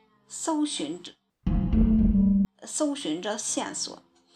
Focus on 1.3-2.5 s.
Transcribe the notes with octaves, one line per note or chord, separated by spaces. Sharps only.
F3
A3
G3